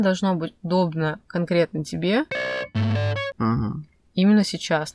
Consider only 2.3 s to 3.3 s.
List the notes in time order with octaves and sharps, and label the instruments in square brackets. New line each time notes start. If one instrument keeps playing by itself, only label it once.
[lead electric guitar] C5 D5 [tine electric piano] C#7
[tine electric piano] G#2 [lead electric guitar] A3 A#3
[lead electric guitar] A4 D5
C#5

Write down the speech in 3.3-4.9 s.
Мгм. Именно сейчас.